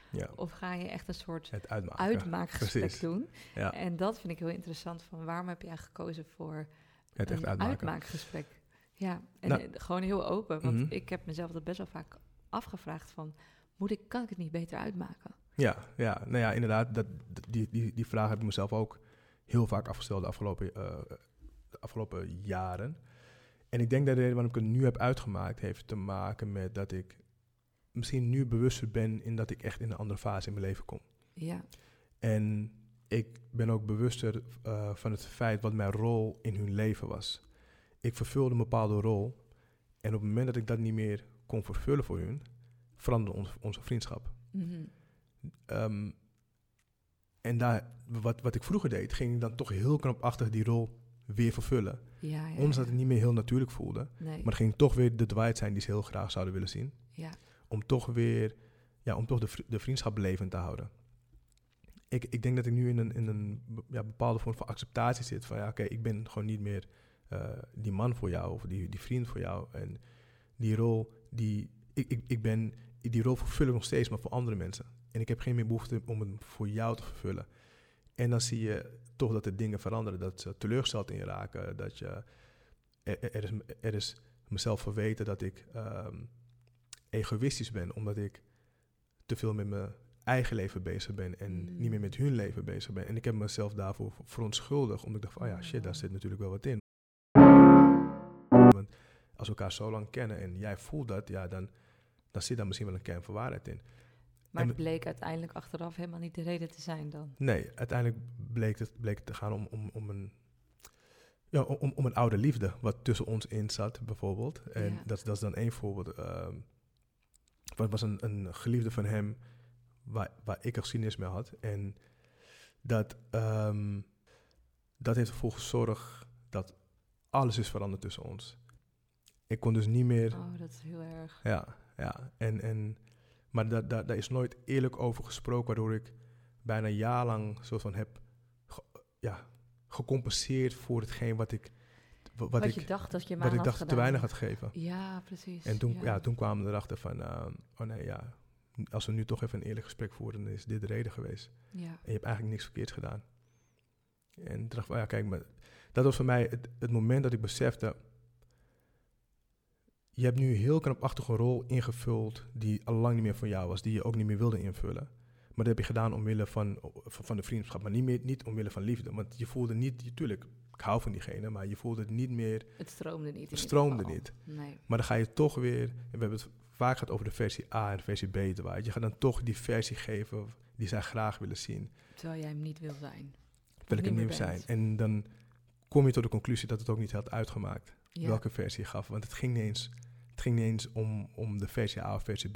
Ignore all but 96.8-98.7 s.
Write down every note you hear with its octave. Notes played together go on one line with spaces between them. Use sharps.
C#2 C#3 F3 A#3 C#4
B2 G3 B3 D4 F#4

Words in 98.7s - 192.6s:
Want als we elkaar zo lang kennen en jij voelt dat, ja, dan, dan zit daar misschien wel een kern van waarheid in. Maar het bleek uiteindelijk achteraf helemaal niet de reden te zijn dan. Nee, uiteindelijk bleek het, bleek het te gaan om, om, om, een, ja, om, om een oude liefde, wat tussen ons in zat, bijvoorbeeld. En Ja. dat, dat is dan één voorbeeld. ehm wat was een, een geliefde van hem waar, waar ik een geschiedenis mee had. En dat, ehm, dat heeft ervoor gezorgd dat alles is veranderd tussen ons. Ik kon dus niet meer... Oh, dat is heel erg. Ja, ja. En, en, maar daar daar daar is nooit eerlijk over gesproken, waardoor ik bijna een jaar lang soort van heb ge- ja, gecompenseerd voor hetgeen wat ik, wat, Wat, ik, je dacht dat je wat ik dacht te weinig had gegeven. Ja, precies. En toen, ja. toen kwamen we erachter van, eh, oh nee, ja, als we nu toch even een eerlijk gesprek voeren, dan is dit de reden geweest. Ja. En je hebt eigenlijk niks verkeerds gedaan. En dacht van, ja, kijk, maar dat was voor mij het, het moment dat ik besefte... Je hebt nu heel knapachtig een rol ingevuld die al lang niet meer van jou was, die je ook niet meer wilde invullen. Maar dat heb je gedaan omwille van, van, de vriendschap, maar niet, meer, niet omwille van liefde. Want je voelde niet, natuurlijk, ik hou van diegene, maar je voelde het niet meer, Het stroomde niet. het stroomde niet. Nee. Maar dan ga je toch weer, en we hebben het vaak gehad over de versie A en versie B, waar. je gaat dan toch die versie geven die zij graag willen zien. Terwijl jij hem niet wil zijn. wil ik niet het meer nieuw zijn. En dan kom je tot de conclusie dat het ook niet had uitgemaakt Ja. welke versie je gaf. Want het ging niet eens, het ging niet eens om, om de versie A of versie B.